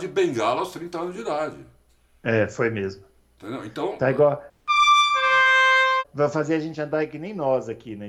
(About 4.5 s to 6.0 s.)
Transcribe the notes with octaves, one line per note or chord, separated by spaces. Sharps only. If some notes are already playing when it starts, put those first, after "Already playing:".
D6
C5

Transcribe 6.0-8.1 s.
Vai fazer a gente andar que nem nós aqui, né?